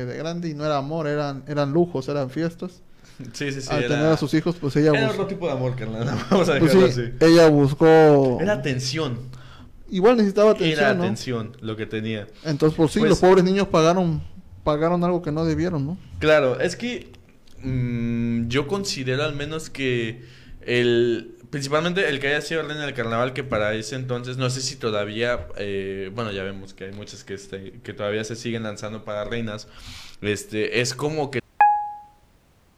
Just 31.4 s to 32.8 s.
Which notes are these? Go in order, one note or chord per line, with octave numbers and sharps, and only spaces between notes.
G#5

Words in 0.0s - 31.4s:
de grande. Y no era amor, eran, eran lujos, eran fiestas. Sí, sí, sí. Al era- tener a sus hijos, pues ella Era buscó. otro tipo de amor, carnal. Vamos a pues dejarlo sí, así. ella buscó. Era atención. Igual necesitaba atención, Era ¿no? atención lo que tenía. Entonces, pues sí, Pues- los pobres niños pagaron pagaron algo que no debieron, ¿no? Claro, es que mm, yo considero al menos que el principalmente el que haya sido reina del carnaval que para ese entonces no sé si todavía eh, bueno ya vemos que hay muchas que este, que todavía se siguen lanzando para reinas este es como que